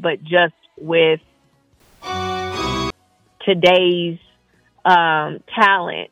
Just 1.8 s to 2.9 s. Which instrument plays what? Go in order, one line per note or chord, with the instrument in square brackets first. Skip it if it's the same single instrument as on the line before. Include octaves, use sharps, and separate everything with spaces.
[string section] F#2 F#4 D6
C2 B2 E4 G4 C#6 D#6